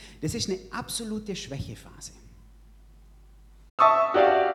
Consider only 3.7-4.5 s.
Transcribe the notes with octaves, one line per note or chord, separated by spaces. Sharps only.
E5 A5 C#6 D#6 E6
F#4 G4 D5 E5 F5